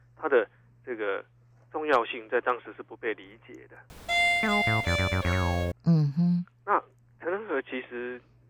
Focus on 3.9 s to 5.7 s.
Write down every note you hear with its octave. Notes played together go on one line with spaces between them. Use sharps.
F5
A3
G#3 F5
A2
F2 D5
F#2
F#2
F2 C#5
F#2
F2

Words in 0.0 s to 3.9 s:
他的这个。重要性在当时是不被理解的。